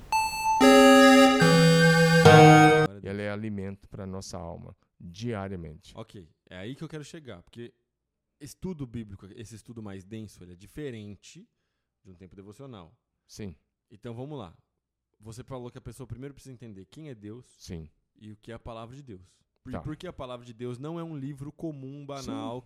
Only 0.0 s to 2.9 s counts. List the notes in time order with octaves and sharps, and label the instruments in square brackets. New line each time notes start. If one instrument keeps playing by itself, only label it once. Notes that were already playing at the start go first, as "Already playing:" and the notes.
[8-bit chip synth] A5
C4 G#4 C#5
E3 G6
[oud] D#3 [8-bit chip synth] F#5